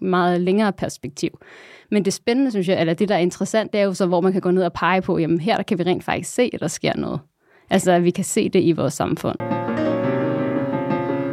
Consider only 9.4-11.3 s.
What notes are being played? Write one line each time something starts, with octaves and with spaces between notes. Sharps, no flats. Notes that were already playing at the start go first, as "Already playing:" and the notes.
Already playing: A#2 F3 C#4
F3
A#2
D#4
F#3 C#4
C3
D#3
C3
C#3
F3
F3
C#3